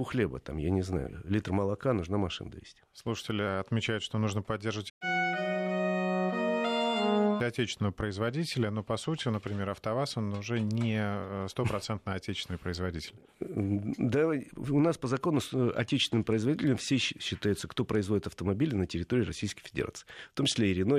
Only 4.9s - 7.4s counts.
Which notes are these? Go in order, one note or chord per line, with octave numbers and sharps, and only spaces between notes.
F3 F#5
F#3 D#5
D#5
A#3 D#5
F5
G#3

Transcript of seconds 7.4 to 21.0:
отечественного производителя, но по сути, например, АвтоВАЗ, он уже не э, стопроцентно отечественный производитель. Да, у нас по закону с э, отечественным производителем все считаются, кто производит автомобили на территории Российской Федерации, в том числе и Renault,